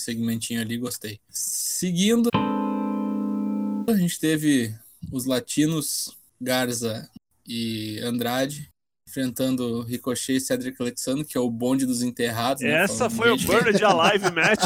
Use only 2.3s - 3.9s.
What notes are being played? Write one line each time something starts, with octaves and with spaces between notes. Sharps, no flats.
G#3 C4 D4 A4 B4 C5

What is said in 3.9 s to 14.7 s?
a gente teve os latinos Garza e Andrade enfrentando Ricochet e Cedric Alexander, que é o bonde dos enterrados. né? Essa Falando foi o de- Buried Alive Match